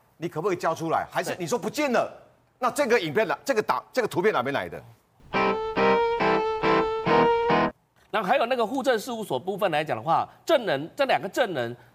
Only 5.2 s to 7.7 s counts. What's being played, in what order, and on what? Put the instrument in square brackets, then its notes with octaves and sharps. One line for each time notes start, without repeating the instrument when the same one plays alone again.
[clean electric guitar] G3 C4 D#4 G4 [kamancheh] A4
[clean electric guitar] G3 C4 D#4 G4 [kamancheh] A#4
[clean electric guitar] E3 G3 C4 E4 [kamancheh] A4
[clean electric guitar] E3 G3 C4 E4 [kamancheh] A4
[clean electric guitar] E3 G#3 B3 D#4 [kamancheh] A#4
[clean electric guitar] E3 G#3 B3 D#4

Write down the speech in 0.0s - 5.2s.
你可不可以交出来？还是你说不见了？那这个影片哪？这个档这个图片哪边来的？